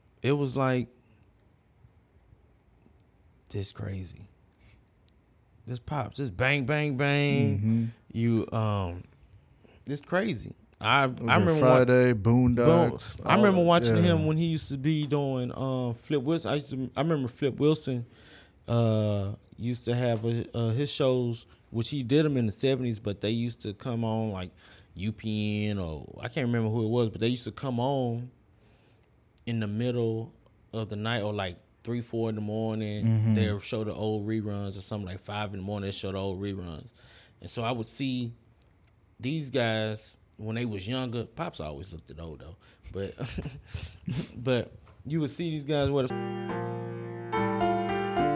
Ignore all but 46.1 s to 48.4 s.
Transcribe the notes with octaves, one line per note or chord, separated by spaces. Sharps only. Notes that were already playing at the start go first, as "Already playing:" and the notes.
Already playing: A#2 G3 G4
A#2 F3
A2 G3 A4
F4
G4
D3 F4